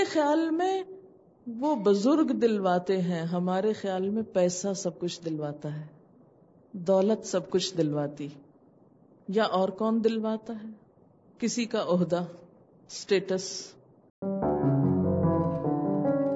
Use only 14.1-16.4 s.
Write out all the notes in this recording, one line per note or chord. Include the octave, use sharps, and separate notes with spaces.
G3
D2
C#3
F#2
F#1
E3
E3
D3
G3
C#4